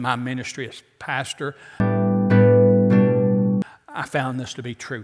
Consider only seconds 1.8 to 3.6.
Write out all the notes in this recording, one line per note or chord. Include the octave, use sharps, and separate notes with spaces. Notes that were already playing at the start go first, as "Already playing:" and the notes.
Already playing: A2 G3 B3 D4 D5 E5 G5
A2 G3 B3 D4 B4
B2 G3 D4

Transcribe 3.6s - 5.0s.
I found this to be true.